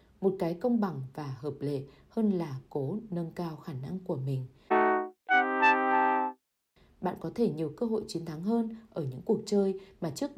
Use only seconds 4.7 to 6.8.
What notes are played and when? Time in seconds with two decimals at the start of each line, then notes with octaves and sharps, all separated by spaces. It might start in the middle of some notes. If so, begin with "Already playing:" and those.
Already playing: A3 D#4 F#4
5.30 C4 D#4 G4 F#5
5.61 A5
5.91 A5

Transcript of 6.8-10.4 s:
Bạn có thể nhiều cơ hội chiến thắng hơn ở những cuộc chơi mà trước